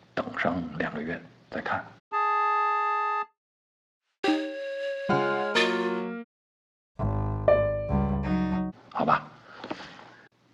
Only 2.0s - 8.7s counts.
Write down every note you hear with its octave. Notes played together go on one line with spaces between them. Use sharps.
G#4 A5
D#4 G4 C#5
C#3 G3 G#3 F4 F#5 F6
F#3 A#3 F4 A#4 D#5 A6
G#1
D5
C#2 G3
F#3 D#4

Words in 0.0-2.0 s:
等上两个月再看，